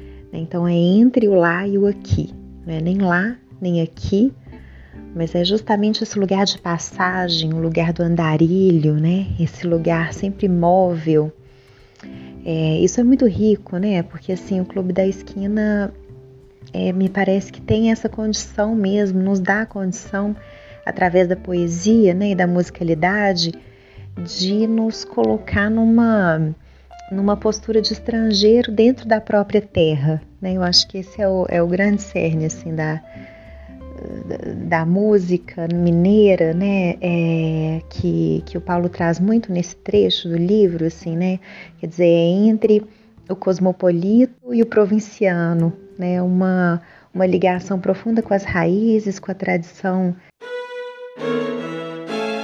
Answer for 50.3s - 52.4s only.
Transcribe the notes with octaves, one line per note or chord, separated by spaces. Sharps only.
B4
D#3 A3 B3 C4 A#4 C#5
E3 E5
A3 C#4 C#5 F5 G#5 A5